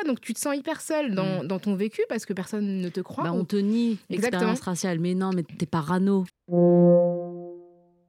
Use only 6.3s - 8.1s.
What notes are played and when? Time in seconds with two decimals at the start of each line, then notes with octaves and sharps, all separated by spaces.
6.51 F3